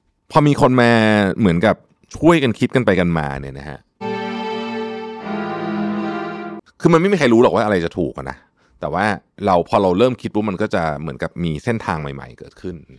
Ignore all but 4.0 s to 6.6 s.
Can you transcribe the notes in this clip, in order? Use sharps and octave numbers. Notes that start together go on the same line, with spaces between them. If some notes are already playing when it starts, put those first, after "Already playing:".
Already playing: A#2 G3 G4 A4
A2 E3 G#3 F4 G4
F4 G4